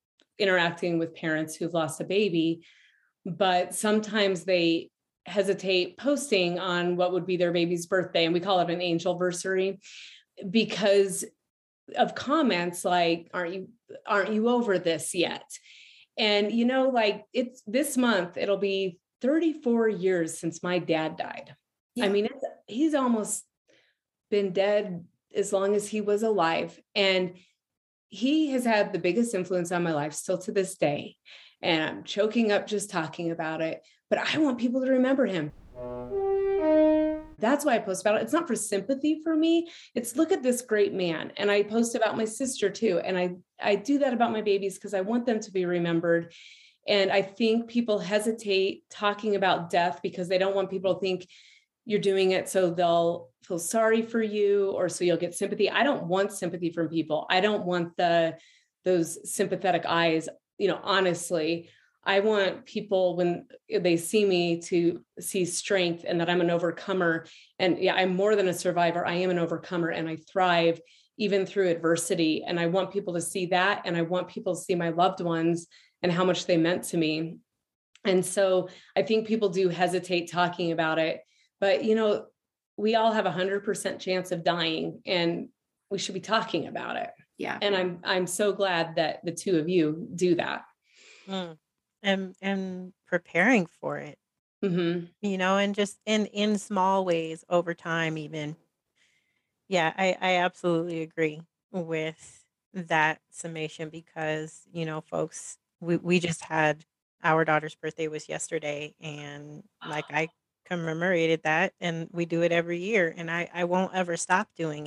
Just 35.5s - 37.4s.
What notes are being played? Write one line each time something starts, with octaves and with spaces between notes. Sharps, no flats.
B2
G4
D#4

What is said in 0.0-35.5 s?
interacting with parents who've lost a baby, but sometimes they hesitate posting on what would be their baby's birthday. And we call it an angel versary because of comments like, aren't you, aren't you over this yet? And, you know, like it's this month, it'll be 34 years since my dad died. Yeah. I mean, he's almost been dead as long as he was alive. And he has had the biggest influence on my life still to this day. And I'm choking up just talking about it. But I want people to remember him.